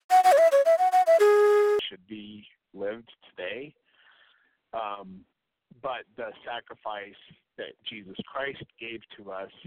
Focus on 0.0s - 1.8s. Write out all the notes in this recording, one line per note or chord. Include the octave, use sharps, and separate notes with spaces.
F#5
F#5
C#5
E5
C#5
E5
F#5
F#5
E5
G#4